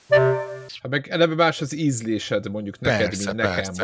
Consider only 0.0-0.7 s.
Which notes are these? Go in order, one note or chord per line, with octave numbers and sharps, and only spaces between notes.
C3 D5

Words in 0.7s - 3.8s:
Hát meg eleve más az ízlésed mondjuk neked, persze, mint nekem, persze.